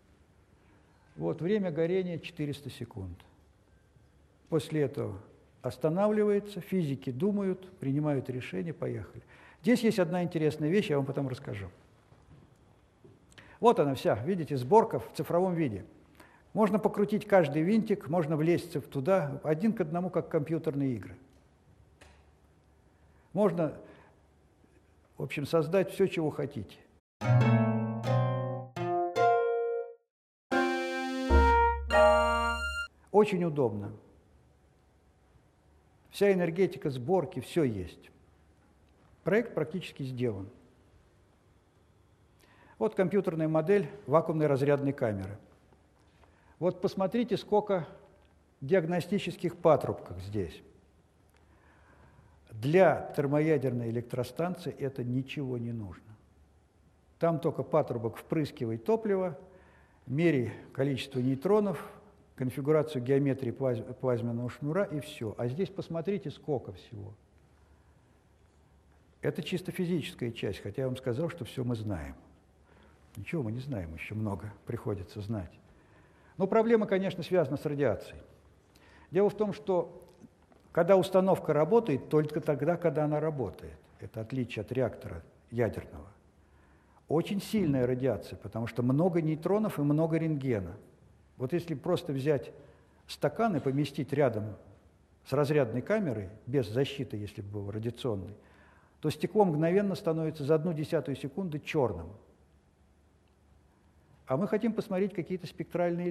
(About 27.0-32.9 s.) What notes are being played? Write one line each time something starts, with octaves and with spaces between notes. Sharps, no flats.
G#2 B2 C#4
A#2 A3 C#5
B2 F#3 C4
F3
A#4 C5 F5
C4 F4 C#5 G5
C#2 A#4
A#3 C#5 D#5 G#5 F6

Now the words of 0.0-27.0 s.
Вот, время горения 400 секунд. После этого останавливается, физики думают, принимают решения, поехали. Здесь есть одна интересная вещь, я вам потом расскажу. Вот она вся, видите, сборка в цифровом виде. Можно покрутить каждый винтик, можно влезть туда, один к одному, как компьютерные игры. Можно, в общем, создать все, чего хотите.